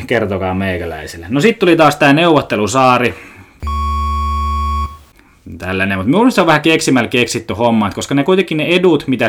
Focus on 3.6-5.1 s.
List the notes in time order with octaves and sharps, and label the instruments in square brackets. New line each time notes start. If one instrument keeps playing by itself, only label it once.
[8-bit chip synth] D2 C#6